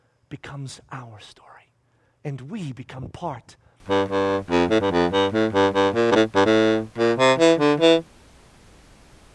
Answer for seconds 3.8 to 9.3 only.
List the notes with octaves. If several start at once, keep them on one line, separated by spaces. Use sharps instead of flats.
G2
G2
F2
A2
G2
F2
G2
A2
G2
G2
A#2
G2
A2
G2
A2
A#2
C3
E3
D3
E3